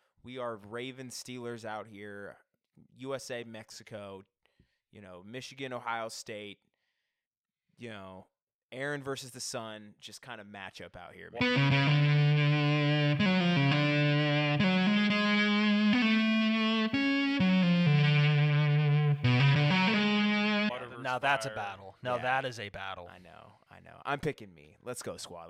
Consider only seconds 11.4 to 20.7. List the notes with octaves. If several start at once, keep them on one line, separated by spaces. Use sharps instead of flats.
B3
C#3
C#3
D3
G#3
F#3
F3
C#3
D3
G#3
F#3
G#3
G#3
B3
A3
C#4
F#3
F3
D3
B2
C#3
D3
F#3
A3
G#3